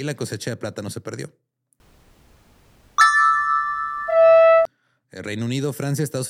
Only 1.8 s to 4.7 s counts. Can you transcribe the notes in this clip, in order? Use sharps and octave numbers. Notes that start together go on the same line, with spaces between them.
D6 E6 A6
E5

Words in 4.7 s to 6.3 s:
El Reino Unido, Francia, Estados